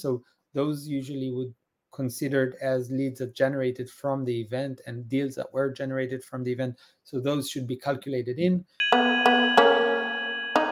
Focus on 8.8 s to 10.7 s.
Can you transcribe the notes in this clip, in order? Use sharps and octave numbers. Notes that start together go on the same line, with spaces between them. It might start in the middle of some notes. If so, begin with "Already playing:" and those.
Already playing: G#6 D#7 F#7
B3
B3
A#3 C#4
D#4